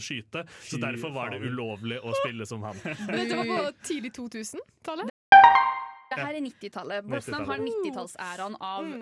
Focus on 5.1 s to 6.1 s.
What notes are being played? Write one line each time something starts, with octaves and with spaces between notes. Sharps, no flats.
G5
A#5
C6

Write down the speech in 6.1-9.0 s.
Det her er 90-tallet. Brosnan har 90-tallsæraen av Mm.